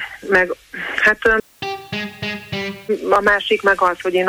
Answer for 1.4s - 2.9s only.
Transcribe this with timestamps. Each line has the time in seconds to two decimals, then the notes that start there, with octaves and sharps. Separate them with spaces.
1.63 G4
1.93 G#3
2.23 G#3
2.53 G3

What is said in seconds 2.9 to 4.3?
a másik meg az, hogy én